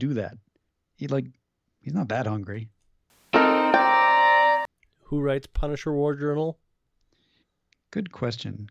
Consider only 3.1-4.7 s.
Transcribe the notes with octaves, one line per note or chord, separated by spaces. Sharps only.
C4 D#4 A4 A#4
C4 D5 G5 A#5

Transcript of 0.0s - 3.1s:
do that. He like he's not that hungry.